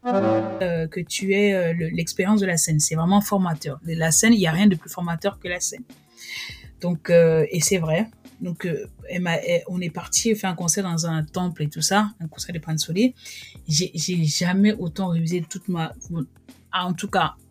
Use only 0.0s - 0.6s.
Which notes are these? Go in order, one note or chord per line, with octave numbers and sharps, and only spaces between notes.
B3
G3
A2